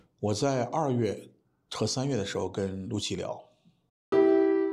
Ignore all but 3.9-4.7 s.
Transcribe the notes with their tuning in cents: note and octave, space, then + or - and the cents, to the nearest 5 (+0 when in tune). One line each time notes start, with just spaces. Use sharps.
E4 -15 G4 -10